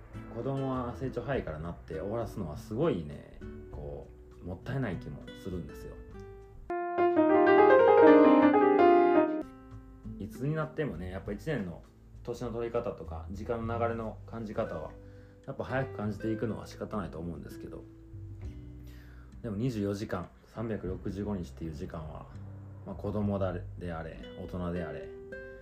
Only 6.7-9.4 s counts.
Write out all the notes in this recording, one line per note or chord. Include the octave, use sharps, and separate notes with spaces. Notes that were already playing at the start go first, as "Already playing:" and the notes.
Already playing: F4
F4
D#4
G4
F4
G4
G#4
C5
A#4
G#4
A#4
D#4
D4
C4
D4
G#4
G4
F4
D#4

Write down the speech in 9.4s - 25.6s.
いつになってもねやっぱ1年の 年の取り方とか時間の流れの感じ方はやっぱ早く感じていくのは仕方ないと思うんですけど。でも24時間365日っていう時間は、まあ、子供だであれ大人であれ